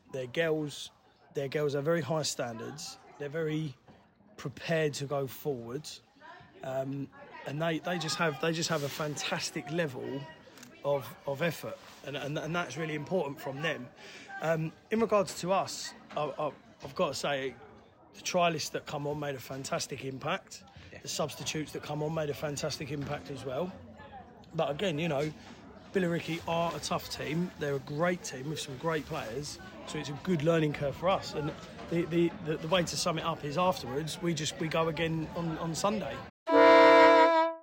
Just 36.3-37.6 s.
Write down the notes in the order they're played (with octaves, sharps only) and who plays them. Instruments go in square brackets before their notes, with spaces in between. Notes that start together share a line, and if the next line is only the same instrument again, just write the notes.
[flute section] D4 A#4 C5 [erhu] E4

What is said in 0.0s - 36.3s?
Their girls, their girls are very high standards. They're very prepared to go forward, um, and they, they just have they just have a fantastic level of of effort, and and, and that's really important from them. Um, in regards to us, I, I, I've got to say, the trialists that come on made a fantastic impact. Yeah. The substitutes that come on made a fantastic impact as well. But again, you know, Billericay are a tough team. They're a great team with some great players, so it's a good learning curve for us. And the, the, the, the, way to sum it up is afterwards we just we go again on, on Sunday.